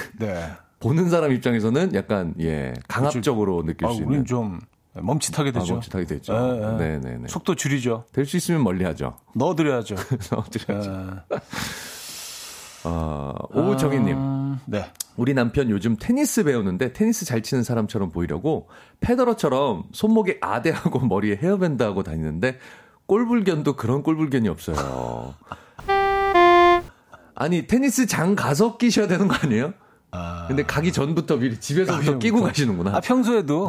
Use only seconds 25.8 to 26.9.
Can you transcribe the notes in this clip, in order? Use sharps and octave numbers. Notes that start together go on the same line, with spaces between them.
G4
F4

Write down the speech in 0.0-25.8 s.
네. 보는 사람 입장에서는 약간 예 강압적으로 느낄 아, 수 있는. 좀 멈칫하게 되죠. 아, 멈칫하게 되죠. 네, 네, 네. 네. 속도 줄이죠. 될 수 있으면 멀리하죠. 넣어드려야죠. 넣어드려야죠. 네. 어, 오정희님. 아, 네. 우리 남편 요즘 테니스 배우는데 테니스 잘 치는 사람처럼 보이려고 페더러처럼 손목에 아대하고 머리에 헤어밴드 하고 다니는데 꼴불견도 그런 꼴불견이 없어요.